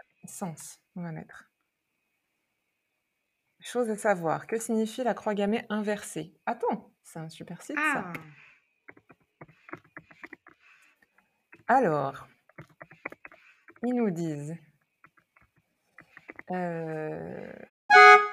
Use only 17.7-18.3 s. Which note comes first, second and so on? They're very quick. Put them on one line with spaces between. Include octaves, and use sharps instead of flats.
G#5 F#5 G#4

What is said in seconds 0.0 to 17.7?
sens, on va mettre. Chose à savoir, que signifie la croix gammée inversée? Attends, c'est un super site ça. Ah, Alors, ils nous disent, euh,